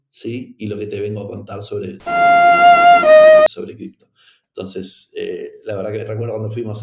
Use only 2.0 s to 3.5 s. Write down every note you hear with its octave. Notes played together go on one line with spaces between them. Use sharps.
F5
D#5